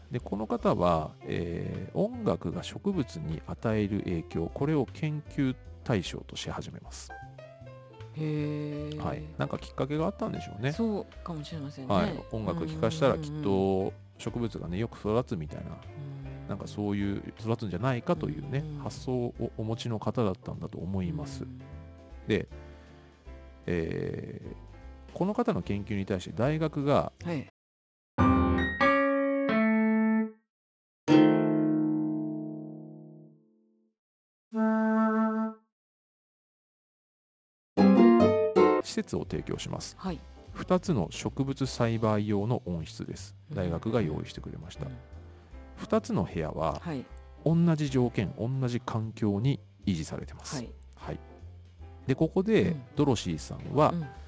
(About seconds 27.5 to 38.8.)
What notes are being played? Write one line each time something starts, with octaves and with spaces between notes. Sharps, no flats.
D#1 F2 D6
A#6
C#4 D6
A3
D#3 F3 A3
A3
G3 C4 G4 G#4 G#5
A#3 F4 A#4
A4 D#5
D#4 F#4 A4 A#4 C5